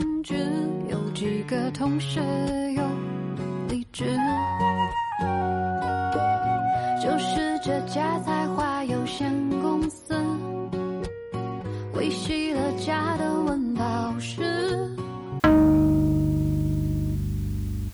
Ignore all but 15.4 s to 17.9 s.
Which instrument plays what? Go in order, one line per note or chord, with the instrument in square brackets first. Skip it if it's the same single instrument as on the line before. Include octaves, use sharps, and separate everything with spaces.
[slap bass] G1 D2 [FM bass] D#4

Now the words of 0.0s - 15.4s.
职，有几个同事又离职，就是这家才华有限公司。维系了家的温饱时，